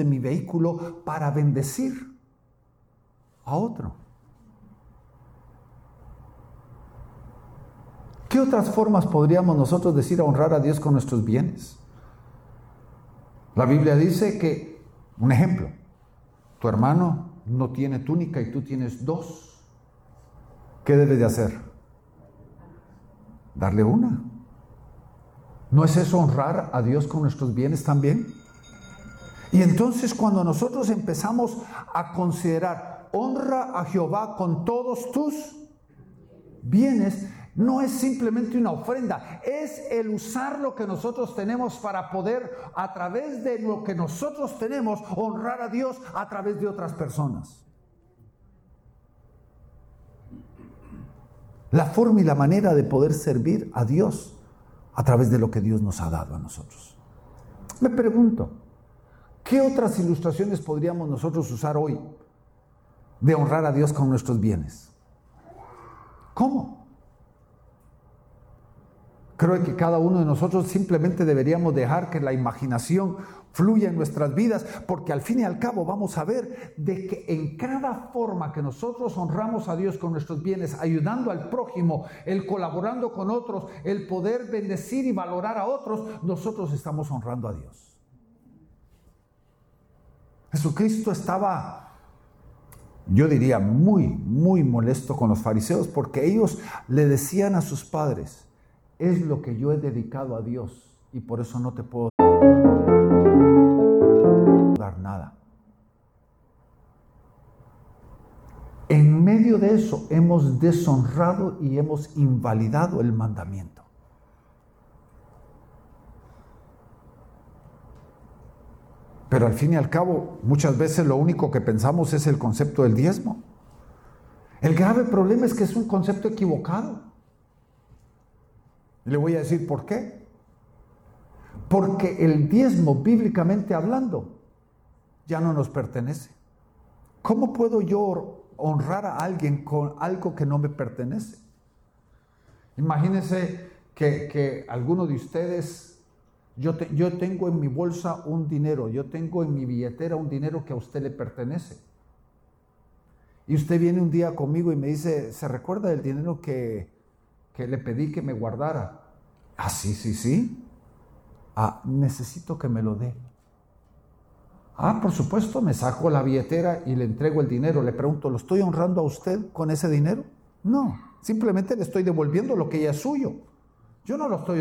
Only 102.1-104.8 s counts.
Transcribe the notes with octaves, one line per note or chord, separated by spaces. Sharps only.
F2 A4 A5
C#3 C#4 C#5
F2 A#3 A#4
F3 A4
F2 A4
G4
C#3
A4
C#4
A3
A2 G4
F3
C#4 G4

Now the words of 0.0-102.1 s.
de mi vehículo para bendecir a otro. ¿Qué otras formas podríamos nosotros decir a honrar a Dios con nuestros bienes? La Biblia dice que, un ejemplo, tu hermano no tiene túnica y tú tienes dos. ¿Qué debes de hacer? Darle una. ¿No es eso honrar a Dios con nuestros bienes también? Y entonces cuando nosotros empezamos a considerar honra a Jehová con todos tus bienes, no es simplemente una ofrenda, es el usar lo que nosotros tenemos para poder, a través de lo que nosotros tenemos, honrar a Dios a través de otras personas. La forma y la manera de poder servir a Dios a través de lo que Dios nos ha dado a nosotros. Me pregunto, ¿qué otras ilustraciones podríamos nosotros usar hoy de honrar a Dios con nuestros bienes? ¿Cómo? Creo que cada uno de nosotros simplemente deberíamos dejar que la imaginación fluya en nuestras vidas, porque al fin y al cabo vamos a ver de que en cada forma que nosotros honramos a Dios con nuestros bienes, ayudando al prójimo, el colaborando con otros, el poder bendecir y valorar a otros, nosotros estamos honrando a Dios. Jesucristo estaba, yo diría, muy, muy molesto con los fariseos porque ellos le decían a sus padres, es lo que yo he dedicado a Dios y por eso no te puedo